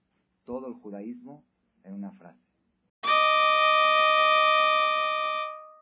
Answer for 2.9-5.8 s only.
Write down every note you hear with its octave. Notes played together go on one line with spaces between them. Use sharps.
D#5 D6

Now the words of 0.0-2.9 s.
todo el judaísmo en una frase.